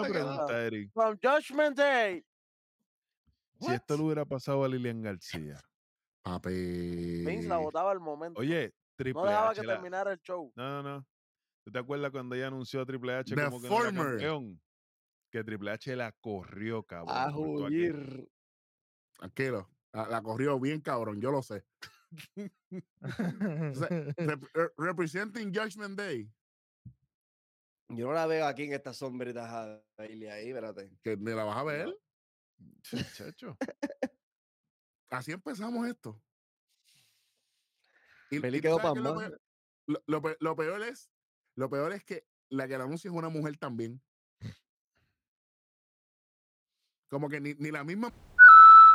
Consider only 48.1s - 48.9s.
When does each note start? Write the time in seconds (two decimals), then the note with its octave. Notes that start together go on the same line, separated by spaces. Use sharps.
48.39 F#6
48.48 E6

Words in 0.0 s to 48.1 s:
pregunta, Eric. From Judgment Day. Si esto le hubiera pasado a Lilian García. Papi. Vince la botaba al momento. Oye, Triple no dejaba H. que la- terminara el show. No, no, no. ¿Tú te acuerdas cuando ella anunció a Triple H The como que no era former. campeón? Que Triple H la corrió, cabrón. A huir. Tranquilo. La, la corrió bien, cabrón. Yo lo sé. Rep- re- representing Judgment Day. Yo no la veo aquí en estas sombritas a Bailey ahí, espérate. Que me la vas a ver. Chacho. Así empezamos esto. Y, quedó que lo, peor, lo- lo pe- lo peor es, lo peor es que la que la anuncia es una mujer también. Como que ni, ni las mismas